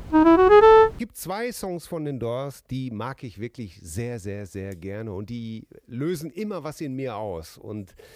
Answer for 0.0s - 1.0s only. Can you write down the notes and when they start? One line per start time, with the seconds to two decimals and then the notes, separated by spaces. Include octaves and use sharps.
0.13 D#4
0.25 E4
0.37 F#4
0.50 G#4
0.62 A4